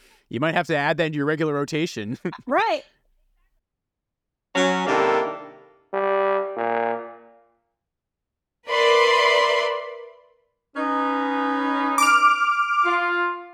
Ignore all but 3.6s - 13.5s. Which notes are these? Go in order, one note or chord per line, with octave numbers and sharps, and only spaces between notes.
F#3 C#4
C3 D#3 A#3 D4 E4 A4
G3
A#2
A#4 B4 D5 E5 B5 C6
C#4 D#4 B4
D6 F6
F4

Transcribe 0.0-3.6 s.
you might have to add that into your regular rotation. Right.